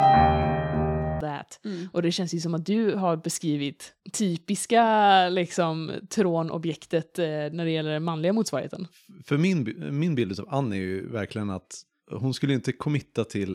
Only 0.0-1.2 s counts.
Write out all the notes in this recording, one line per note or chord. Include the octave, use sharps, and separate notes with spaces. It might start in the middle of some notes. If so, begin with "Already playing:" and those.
Already playing: C#3 G#3 D#5 E5 G5
D#2
D#2
D#2